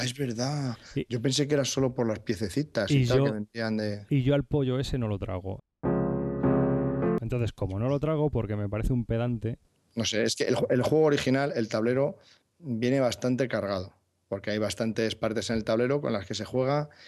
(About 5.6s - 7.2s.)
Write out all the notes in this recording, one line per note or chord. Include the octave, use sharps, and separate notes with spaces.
C#2 C3 F3 G#3 C#4
C#2 C3 F3 G#3 C#4
F3 A3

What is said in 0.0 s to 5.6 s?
Ah, es verdad. Y- Yo pensé que era solo por las piececitas y, Y tal yo- que vendían de. Y yo al pollo ese no lo trago.